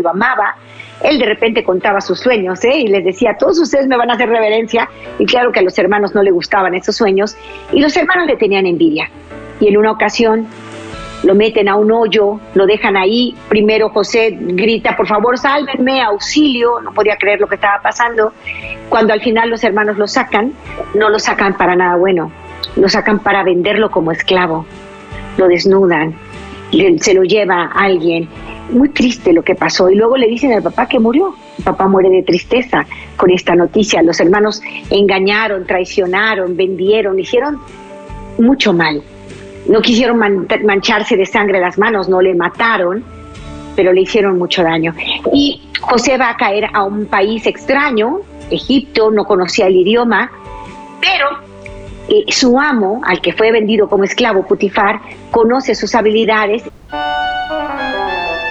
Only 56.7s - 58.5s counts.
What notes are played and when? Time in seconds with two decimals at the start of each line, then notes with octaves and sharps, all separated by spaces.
56.92 D4 F#5
57.49 D#4
57.59 D4
57.68 C#4
57.78 C4 G#5
57.93 G3
58.07 F#3 A5
58.17 F3
58.26 E3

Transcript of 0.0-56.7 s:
lo amaba. Él de repente contaba sus sueños ¿eh? y les decía, todos ustedes me van a hacer reverencia. Y claro que a los hermanos no le gustaban esos sueños y los hermanos le tenían envidia. Y en una ocasión lo meten a un hoyo, lo dejan ahí. Primero José grita, por favor, sálvenme, auxilio, no podía creer lo que estaba pasando. Cuando al final los hermanos lo sacan, no lo sacan para nada bueno, lo sacan para venderlo como esclavo, lo desnudan, se lo lleva a alguien. Muy triste lo que pasó. Y luego le dicen al papá que murió. El papá muere de tristeza con esta noticia. Los hermanos engañaron, traicionaron, vendieron, hicieron mucho mal no quisieron mancharse de sangre las manos, no le mataron, pero le hicieron mucho daño. Y José va a caer a un país extraño, Egipto, no conocía el idioma, pero eh, su amo, al que fue vendido como esclavo Putifar, conoce sus habilidades.